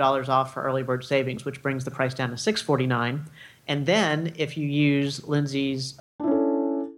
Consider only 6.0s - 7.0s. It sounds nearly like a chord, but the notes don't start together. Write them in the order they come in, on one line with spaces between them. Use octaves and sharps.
D4 E4 C#4 A4